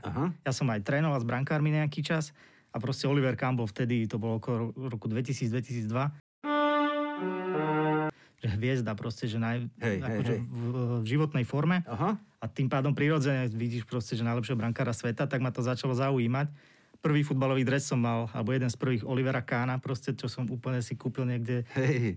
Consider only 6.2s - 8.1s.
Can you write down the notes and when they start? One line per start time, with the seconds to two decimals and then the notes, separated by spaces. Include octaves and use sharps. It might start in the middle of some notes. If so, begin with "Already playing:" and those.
6.45 D4
7.18 F#3
7.54 D#3